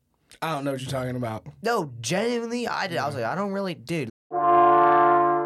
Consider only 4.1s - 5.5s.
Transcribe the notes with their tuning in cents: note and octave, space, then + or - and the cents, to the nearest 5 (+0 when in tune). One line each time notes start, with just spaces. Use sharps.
D3 +0 F4 +0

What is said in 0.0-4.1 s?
I don't know what you're talking about. No, genuinely, I did. I was like, I don't really, dude.